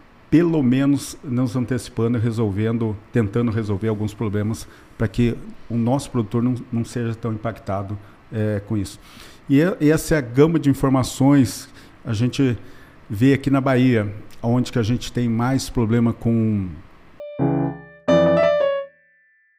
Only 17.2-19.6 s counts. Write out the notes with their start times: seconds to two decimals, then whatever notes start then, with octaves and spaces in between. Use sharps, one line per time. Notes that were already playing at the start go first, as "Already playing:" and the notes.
Already playing: D5
17.39 C#2 C#3 E3
18.08 F2 E3 D5
18.26 D5
18.37 E5
18.43 D5
18.60 C#5